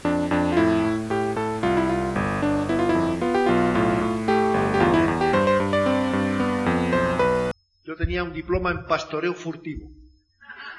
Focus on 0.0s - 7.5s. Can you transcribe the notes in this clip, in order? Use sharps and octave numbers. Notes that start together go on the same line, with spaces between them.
F2 D4
F2 D4
F4
A2 E4
A2
A2 G4
A2 A4
C2 F4
E4
C2 F4
G1
G1 D4
B3 E4
F4
E4
F2
B3 F4
G4
B1 F4
A2 F4
A2
A3 G4
G1
G4
E2 F4
E4
E2
G4
G2 C5
C5
G2
D5
C4
G2
B3
F2
B1 C5
B1 B4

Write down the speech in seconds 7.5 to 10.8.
Yo tenía un diploma en pastoreo furtivo.